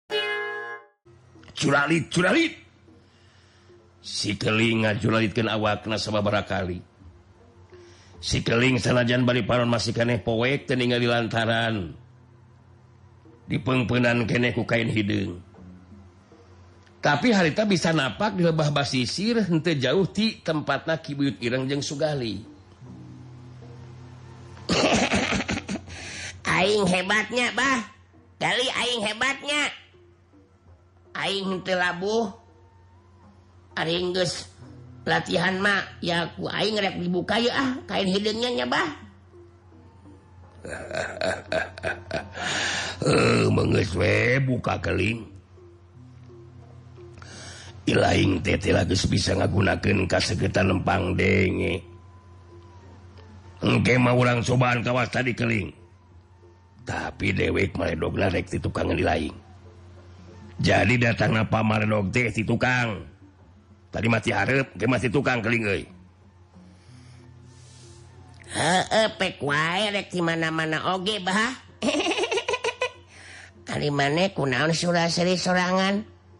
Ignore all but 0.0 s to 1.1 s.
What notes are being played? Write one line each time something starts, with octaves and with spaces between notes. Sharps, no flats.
A#2 G#4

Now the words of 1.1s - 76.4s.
Curalit curalit si keling ngajulalitkan awakna sababara kali. Si keling sanajan bari panon masih kaneh poek teningal di lantaran. dipengpenan keneh ku kain hidung. Tapi harita bisa napak di lebah basisir hente jauh ti tempatna kibuyut ireng jeng sugali. Aing hebatnya bah. Kali aing hebatnya. Aing hente labuh. Aring latihan mak ya ku aing rek dibuka ya ah kain hidungnya nyabah Euh, buka keling. Ilaing tete lagi bisa ngagunakan kasegetan lempang denge. Engke mau orang cobaan kawas tadi keling. Tapi dewek meledogna rek di tukang di lain jadi datang apa meledog teh di tukang. Tadi mati harap ke masih tukang keling euy. Eh, mana-mana. Oge maneh kunaon Surasri serangan